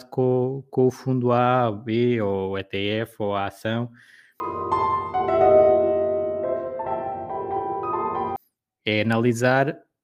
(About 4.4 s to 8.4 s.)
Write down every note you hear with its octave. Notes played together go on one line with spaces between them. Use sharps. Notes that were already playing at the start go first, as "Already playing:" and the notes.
Already playing: B5 C6 D#6
A5 C6
F#5
E5
D#5 F#5
C5 E5
A5
E5 G5
G5 B5
G5 B5
D#6
A5 C6
G5 B5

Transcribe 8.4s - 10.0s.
É analisar